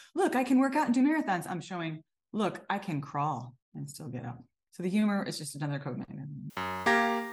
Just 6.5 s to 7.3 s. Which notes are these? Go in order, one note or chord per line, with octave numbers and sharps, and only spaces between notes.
F#2
A#3 G4 F5 A#5 G#6 A#6